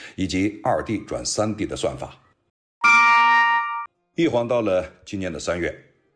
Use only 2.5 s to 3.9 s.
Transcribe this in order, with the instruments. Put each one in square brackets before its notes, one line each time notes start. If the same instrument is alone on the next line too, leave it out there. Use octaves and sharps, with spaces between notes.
[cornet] A#5 [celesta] D6 F6 D7